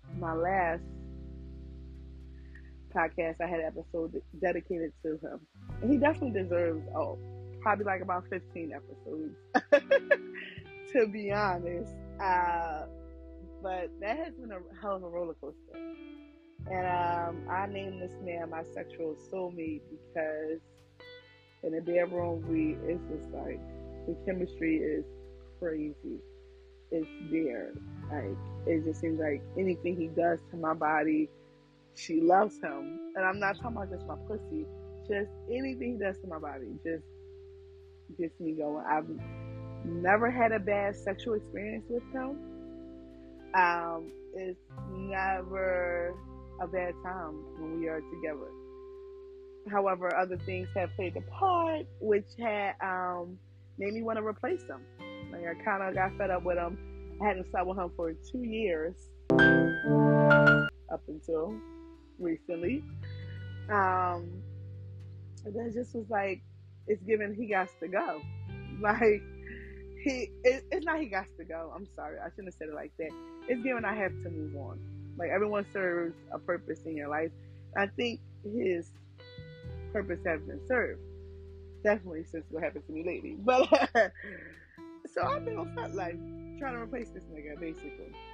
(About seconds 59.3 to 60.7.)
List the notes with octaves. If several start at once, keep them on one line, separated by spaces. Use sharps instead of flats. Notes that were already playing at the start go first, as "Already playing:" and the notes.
Already playing: C2 C3 E3
G6
D3 A3 D4
F6
F6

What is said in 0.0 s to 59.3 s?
my last podcast I had an episode dedicated to him, and he definitely deserves oh probably like about fifteen episodes to be honest. Uh, but that has been a hell of a roller coaster, and um, I named this man my sexual soulmate because in the bedroom we it's just like the chemistry is crazy. It's there. Like it just seems like anything he does to my body, she loves him. And I'm not talking about just my pussy. Just anything he does to my body just gets me going. I've never had a bad sexual experience with him. Um, it's never a bad time when we are together. However, other things have played a part, which had um, made me want to replace him. I kind of got fed up with him. I hadn't slept with him for two years